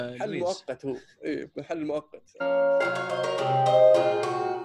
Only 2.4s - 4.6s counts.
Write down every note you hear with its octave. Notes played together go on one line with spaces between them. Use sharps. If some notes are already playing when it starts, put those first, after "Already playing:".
Already playing: F3 A#3 C#4 C#5 F5
F#3 C4 F4 C#5 F5
C#5 F5
C5 D#5
A#4 C#5
C3 F3 G#3 C4
C5 D#5
A#2 G#3 C4 F4 G#4
F#4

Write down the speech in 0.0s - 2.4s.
حل مؤقت هو. اي حل مؤقت.